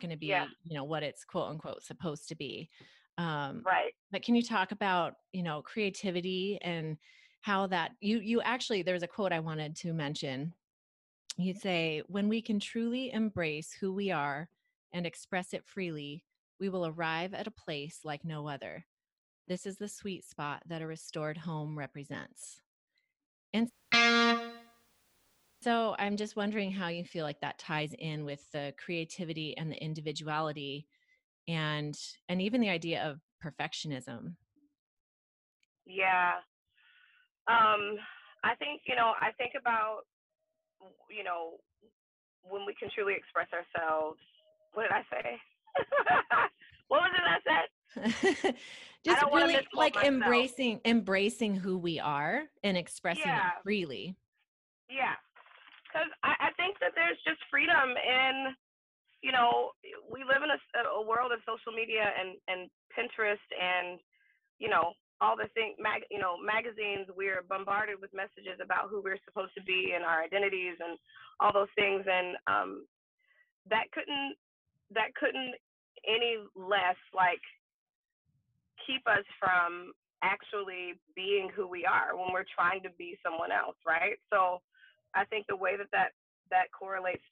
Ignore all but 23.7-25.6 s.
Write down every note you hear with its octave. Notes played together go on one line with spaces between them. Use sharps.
A#3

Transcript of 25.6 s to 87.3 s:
so I'm just wondering how you feel like that ties in with the creativity and the individuality and and even the idea of perfectionism. Yeah. Um, I think, you know, I think about, you know, when we can truly express ourselves. What did I say? what was it I said? just really like myself. embracing embracing who we are and expressing Yeah. it freely. Yeah. Because I, I think that there's just freedom in, you know, we live in a, a world of social media and, and Pinterest and, you know, all the things, mag, you know, magazines, we're bombarded with messages about who we're supposed to be and our identities and all those things. And um, that couldn't, that couldn't any less like keep us from actually being who we are when we're trying to be someone else, right? So I think the way that that, that correlates